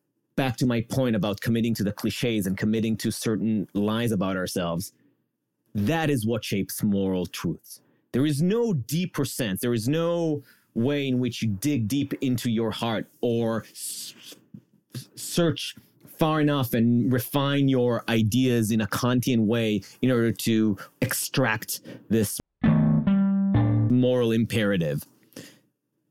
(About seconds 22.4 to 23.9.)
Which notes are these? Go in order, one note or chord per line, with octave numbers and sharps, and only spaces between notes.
D#3 A3 B3
G3
A2 D4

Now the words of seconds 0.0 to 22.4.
back to my point about committing to the cliches and committing to certain lies about ourselves, that is what shapes moral truths. There is no deeper sense, there is no way in which you dig deep into your heart or search far enough and refine your ideas in a Kantian way in order to extract this